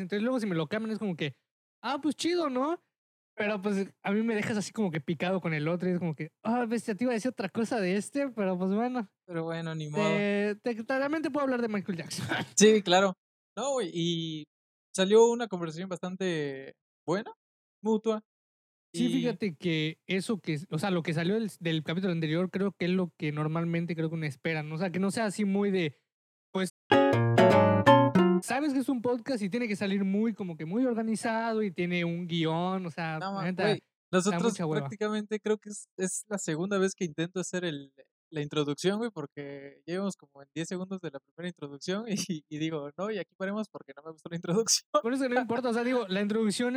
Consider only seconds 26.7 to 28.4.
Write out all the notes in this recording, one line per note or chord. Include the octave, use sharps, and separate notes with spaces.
C#4 F#4 G#4
A#2
A#2 F#3 A3 F#4 C#5 F5
G#2 F#3 G#3 D4
B2 C#4 A5 C6
F#3 F4